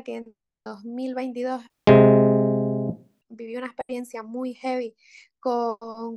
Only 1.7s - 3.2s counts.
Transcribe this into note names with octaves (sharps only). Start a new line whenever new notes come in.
C3 G#3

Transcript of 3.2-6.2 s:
viví una experiencia muy heavy con,